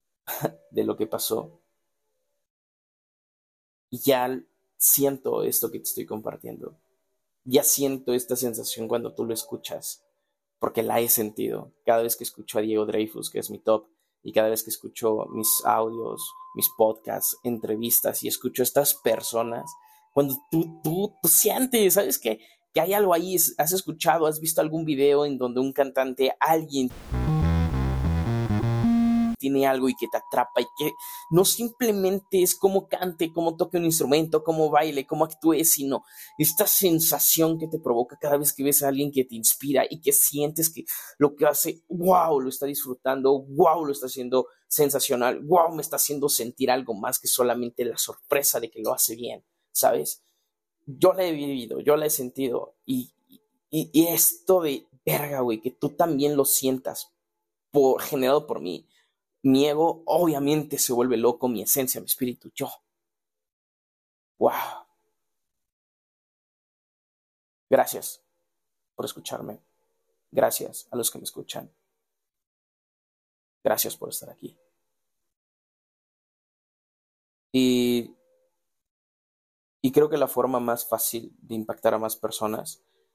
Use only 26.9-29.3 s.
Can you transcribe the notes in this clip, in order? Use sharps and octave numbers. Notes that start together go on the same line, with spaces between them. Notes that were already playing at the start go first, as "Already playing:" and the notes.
B1
D#3
E2
C2
E2
A#2
G#2
A#2
A#3